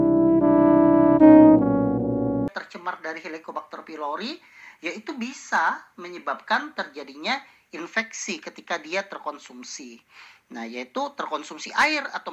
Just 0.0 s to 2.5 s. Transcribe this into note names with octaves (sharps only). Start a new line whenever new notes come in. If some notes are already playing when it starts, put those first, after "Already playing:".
Already playing: C#2 C3 E3 G3 D4 E4
D4 E4
B1 A#2 F#3 B3 C#4 D#4
C#4
C#4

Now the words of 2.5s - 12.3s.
tercemar dari Helicobacter pylori, yaitu bisa menyebabkan terjadinya infeksi ketika dia terkonsumsi. Nah, yaitu terkonsumsi air atau